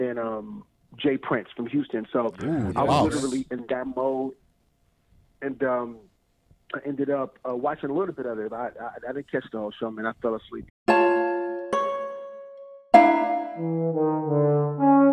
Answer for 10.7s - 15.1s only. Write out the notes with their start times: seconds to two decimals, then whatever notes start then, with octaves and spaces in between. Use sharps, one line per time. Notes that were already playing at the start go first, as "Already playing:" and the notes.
10.88 F4 C#5 A5
11.73 C#5
12.94 D4 E4 F5 A#5
13.58 E3
13.92 D#3
14.26 D3
14.79 C#4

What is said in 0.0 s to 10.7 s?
then um, J. Prince from Houston. So I was wow. literally in that mode, and um, I ended up uh, watching a little bit of it. I, I, I didn't catch the whole show, man. I fell asleep